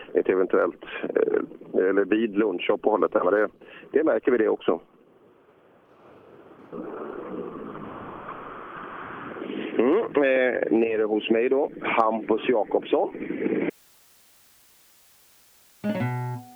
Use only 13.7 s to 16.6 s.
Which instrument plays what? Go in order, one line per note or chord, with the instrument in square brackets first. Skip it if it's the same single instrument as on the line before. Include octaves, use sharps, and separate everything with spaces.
[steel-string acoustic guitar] G#3
D4
F#3
B2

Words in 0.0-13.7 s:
ett eventuellt... Eh, eller vid lunchuppehållet. Men det, det märker vi det också. Mm, eh, nere hos mig då, Hampus Jakobsson.